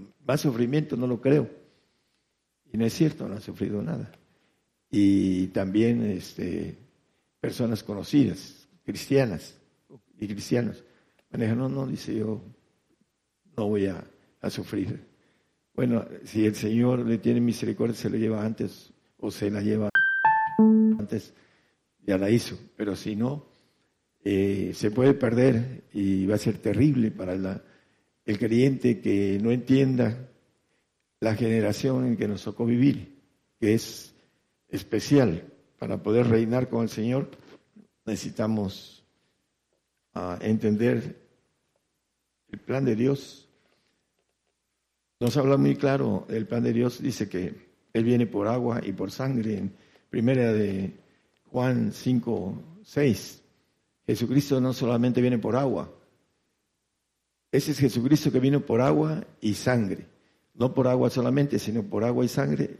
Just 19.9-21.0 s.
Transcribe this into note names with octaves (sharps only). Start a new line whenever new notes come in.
G6
A5
A3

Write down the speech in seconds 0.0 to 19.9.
Más sufrimiento no lo creo. Y no es cierto, no ha sufrido nada. Y también este, personas conocidas, cristianas y cristianos, manejan, no, no, dice yo, no voy a sufrir. Bueno, si el Señor le tiene misericordia, se lo lleva antes o se la lleva